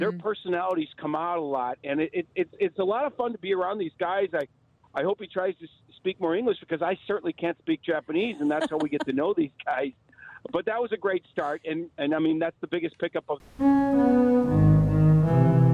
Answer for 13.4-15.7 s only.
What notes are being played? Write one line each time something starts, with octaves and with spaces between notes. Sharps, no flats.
C#4
B3
G#1 D#3
D#3
C3 E3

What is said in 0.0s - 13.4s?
their personalities come out a lot, and it, it, it's it's a lot of fun to be around these guys. I I hope he tries to speak more English because I certainly can't speak Japanese, and that's how we get to know these guys. But that was a great start, and and I mean that's the biggest pickup of